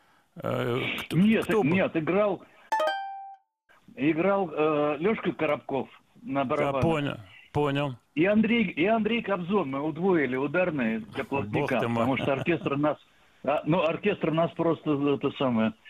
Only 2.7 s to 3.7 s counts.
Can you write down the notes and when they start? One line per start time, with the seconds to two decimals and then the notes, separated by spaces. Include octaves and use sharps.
2.72 A5
2.80 D#5
2.87 G5